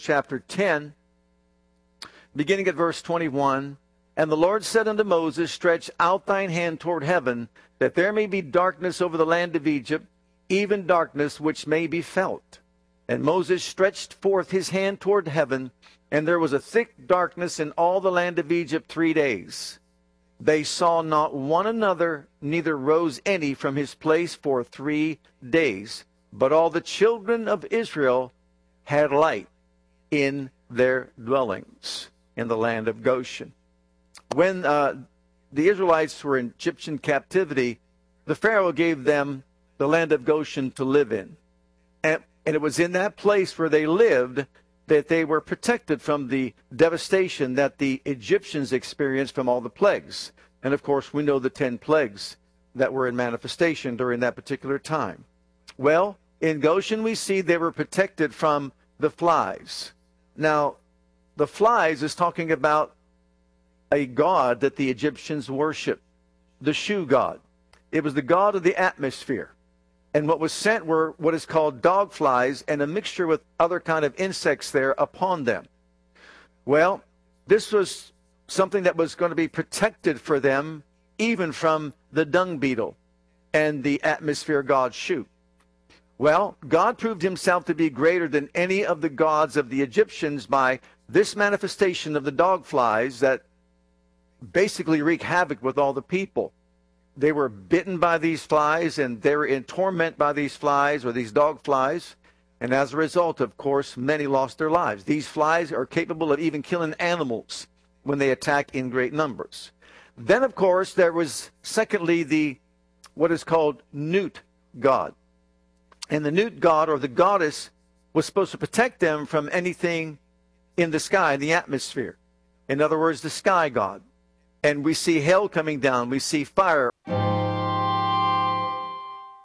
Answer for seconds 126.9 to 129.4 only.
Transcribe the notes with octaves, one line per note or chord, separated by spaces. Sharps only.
G#2 F3 D#4 G4 C6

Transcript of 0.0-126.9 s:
chapter 10, beginning at verse 21, and the Lord said unto Moses, Stretch out thine hand toward heaven, that there may be darkness over the land of Egypt, even darkness which may be felt. And Moses stretched forth his hand toward heaven, and there was a thick darkness in all the land of Egypt three days. They saw not one another, neither rose any from his place for three days. But all the children of Israel had light in their dwellings in the land of Goshen. When uh, the Israelites were in Egyptian captivity, the Pharaoh gave them the land of Goshen to live in. And, and it was in that place where they lived that they were protected from the devastation that the Egyptians experienced from all the plagues. And of course, we know the 10 plagues that were in manifestation during that particular time. Well, in Goshen, we see they were protected from the flies. Now, the flies is talking about a god that the Egyptians worshiped, the Shu god. It was the god of the atmosphere and what was sent were what is called dog flies and a mixture with other kind of insects there upon them. Well, this was something that was going to be protected for them even from the dung beetle and the atmosphere god Shu. Well, God proved himself to be greater than any of the gods of the Egyptians by this manifestation of the dog flies that basically wreak havoc with all the people they were bitten by these flies and they were in torment by these flies or these dog flies. And as a result, of course, many lost their lives. These flies are capable of even killing animals when they attack in great numbers. Then, of course, there was, secondly, the what is called Nut god. And the Nut god or the goddess was supposed to protect them from anything in the sky, in the atmosphere. In other words, the sky god. And we see hail coming down, we see fire